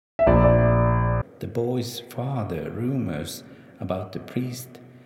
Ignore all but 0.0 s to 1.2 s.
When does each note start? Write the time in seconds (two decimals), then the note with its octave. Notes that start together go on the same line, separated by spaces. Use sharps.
0.19 E5
0.26 A#1 D5
0.44 D5